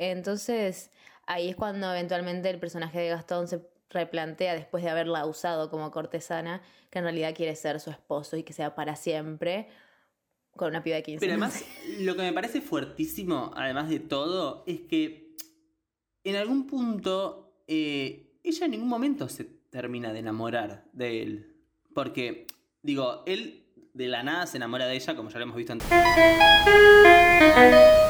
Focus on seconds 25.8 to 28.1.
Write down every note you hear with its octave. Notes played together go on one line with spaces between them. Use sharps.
F4
B5
E4
G#5
G#4
F4
D#4
B3
D#5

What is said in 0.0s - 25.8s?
Entonces, ahí es cuando eventualmente el personaje de Gastón se replantea, después de haberla usado como cortesana, que en realidad quiere ser su esposo y que sea para siempre, con una piba de 15 Pero además, lo que me parece fuertísimo, además de todo, es que en algún punto eh, ella en ningún momento se termina de enamorar de él. Porque, digo, él de la nada se enamora de ella, como ya lo hemos visto en